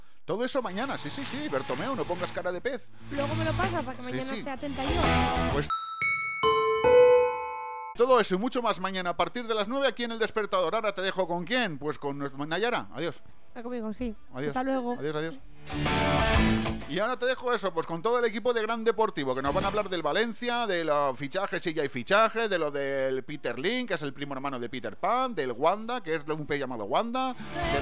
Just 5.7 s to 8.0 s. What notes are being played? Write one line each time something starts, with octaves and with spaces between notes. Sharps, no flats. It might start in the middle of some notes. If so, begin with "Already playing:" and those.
Already playing: E6
C#7
A4 C6
B4 A5